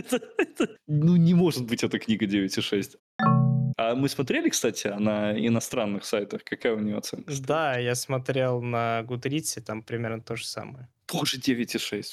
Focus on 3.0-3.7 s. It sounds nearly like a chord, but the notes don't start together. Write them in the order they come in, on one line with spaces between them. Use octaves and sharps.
A3 E3 C3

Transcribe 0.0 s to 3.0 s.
ну, не может быть эта книга 9,6.